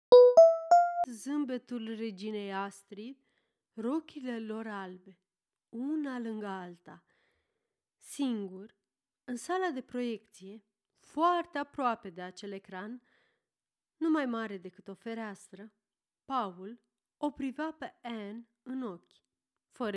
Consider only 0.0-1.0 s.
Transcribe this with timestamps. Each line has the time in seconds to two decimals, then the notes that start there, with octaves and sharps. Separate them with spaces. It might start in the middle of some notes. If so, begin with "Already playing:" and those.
0.12 B4
0.37 E5
0.71 F5